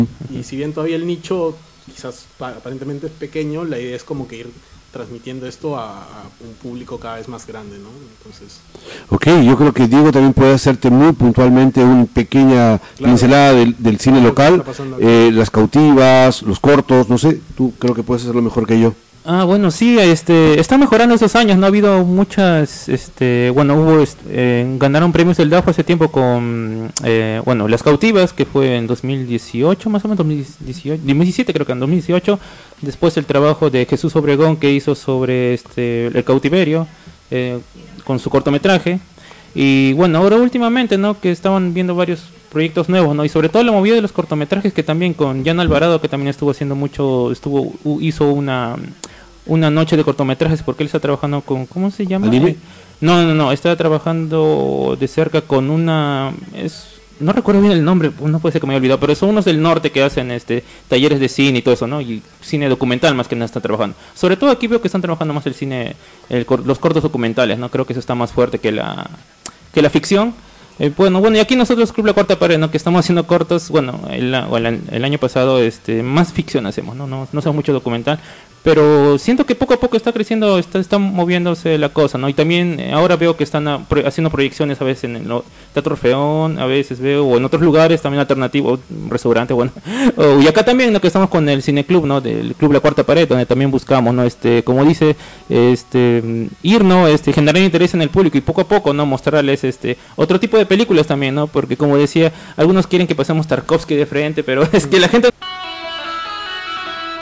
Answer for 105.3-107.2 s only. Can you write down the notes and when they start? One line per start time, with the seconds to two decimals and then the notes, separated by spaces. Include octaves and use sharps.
105.42 F#4
105.64 E4
105.84 E4
105.98 D4
106.04 E4
106.25 G#4
106.46 F#4
106.67 E4
106.76 F#4
106.87 E4